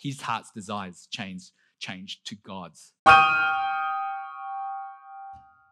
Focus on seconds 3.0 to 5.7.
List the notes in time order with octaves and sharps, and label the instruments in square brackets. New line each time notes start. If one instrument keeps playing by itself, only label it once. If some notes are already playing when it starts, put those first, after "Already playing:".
[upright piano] G5 C#6 D#6 F6 G6 D#7